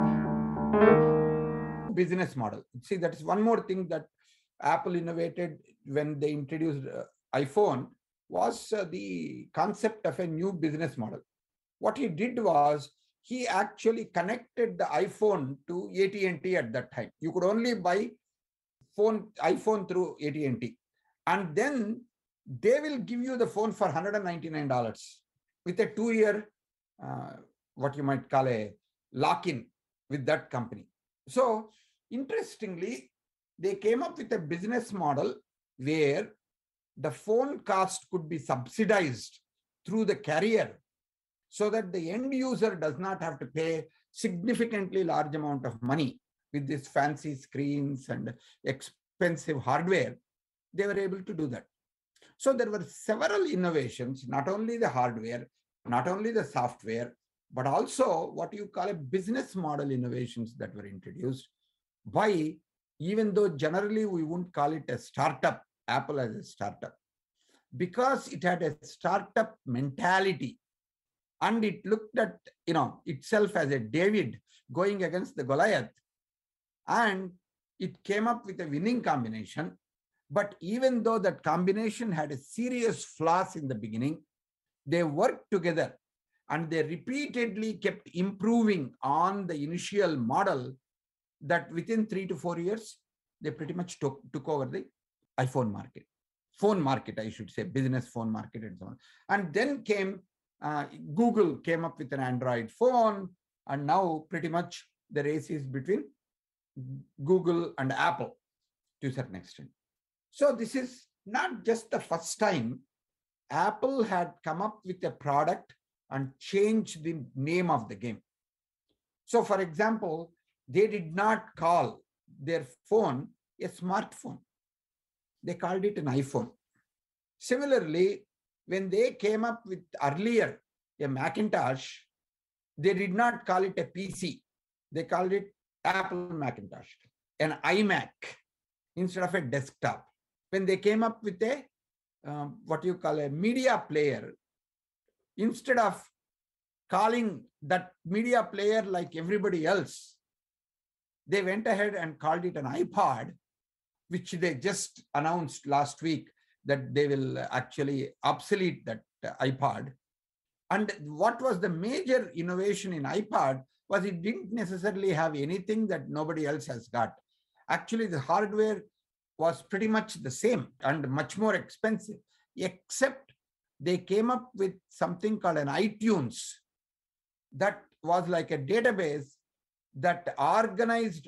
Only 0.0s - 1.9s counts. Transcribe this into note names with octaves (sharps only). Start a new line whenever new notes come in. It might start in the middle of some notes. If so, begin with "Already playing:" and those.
Already playing: D2 D#3
D2
D2
G#3
A3
D#3 A#3